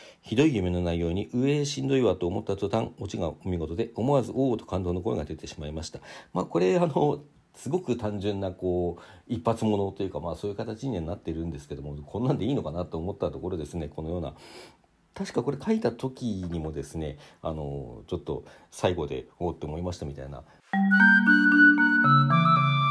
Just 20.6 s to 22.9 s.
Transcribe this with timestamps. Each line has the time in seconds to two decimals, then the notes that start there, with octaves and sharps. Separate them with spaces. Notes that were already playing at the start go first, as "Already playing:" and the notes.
20.73 G3
20.91 F#6
21.00 A#3 G6
21.26 D4 F#6
21.52 D4 F#6
21.78 A#3 F#6
22.04 C#3 E6
22.30 E3 D6
22.46 E6
22.56 C#3 D6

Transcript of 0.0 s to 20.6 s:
ひどい夢の内容に上へしんどいわと思った途端、オチがお見事で思わずおおと感動の声が出てしまいました。まあこれあの、すごく単純なこう、一発物というかまあそういう形にはなってるんですけども、こんなんでいいのかなと思ったところですね、このような確かこれ書いた時にもですね、あの、ちょっと最後でおおって思いましたみたいな、